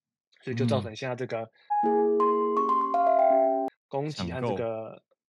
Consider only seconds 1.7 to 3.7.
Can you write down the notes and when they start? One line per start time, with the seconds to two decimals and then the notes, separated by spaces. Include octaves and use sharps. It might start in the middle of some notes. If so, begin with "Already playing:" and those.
Already playing: G#5
1.83 A#3 E4 G#4
2.20 C6
2.57 C#4 G4 C#6
2.69 C6
2.81 C6
2.94 F5
3.07 E5
3.19 G5
3.30 C#4 G4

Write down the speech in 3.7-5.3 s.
供给和这个抢